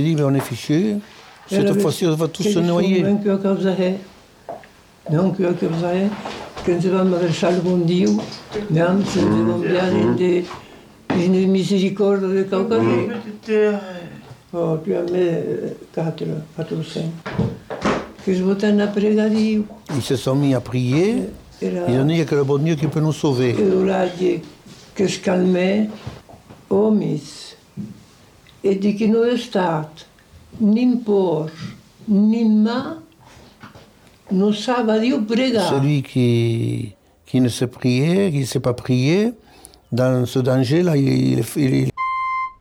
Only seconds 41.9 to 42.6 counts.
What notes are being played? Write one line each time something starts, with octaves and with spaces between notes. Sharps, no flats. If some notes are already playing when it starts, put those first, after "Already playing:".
C6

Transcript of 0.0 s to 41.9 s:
dit, mais on est fichus. Cette fois-ci, on va tous se noyer. Non più a che non versare con Dio, di di misericordia del Caucaso. Oh, più a me, Catera, fatto sempre. Che svuotano a pregare Dio. Ils se sont mis à prier. Ils ont dit, que le bon Dieu qui peut nous sauver. e uraggi che scalmè omis e di chi non è stato né por né ma non sa Dio pregare Celui qui, qui ne sait prier, qui ne sait pas prier, dans ce danger-là, il, il